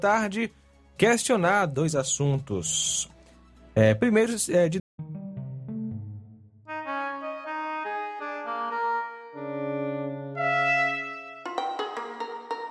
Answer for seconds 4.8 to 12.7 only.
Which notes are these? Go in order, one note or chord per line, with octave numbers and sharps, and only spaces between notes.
D#3
G3
C3
A3
G#2
D#4
C#4
D#5
D#4
G#4
D4
A#3
A#4
C#3 D4
E5 F5
F4
G5
G#4
A#3
A#4
A#4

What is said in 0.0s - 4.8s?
tarde. Questionar dois assuntos. É, primeiro, é, de